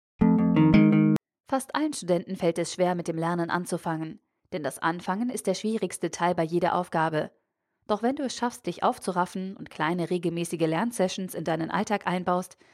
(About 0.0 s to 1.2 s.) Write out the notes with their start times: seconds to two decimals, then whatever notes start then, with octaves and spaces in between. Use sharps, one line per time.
0.21 F2 A3
0.38 F2
0.56 D#3
0.74 D#3 G#3
0.92 D#3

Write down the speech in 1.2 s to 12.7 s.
Fast allen Studenten fällt es schwer, mit dem Lernen anzufangen, denn das Anfangen ist der schwierigste Teil bei jeder Aufgabe. Doch wenn du es schaffst, dich aufzuraffen und kleine regelmäßige Lernsessions in deinen Alltag einbaust,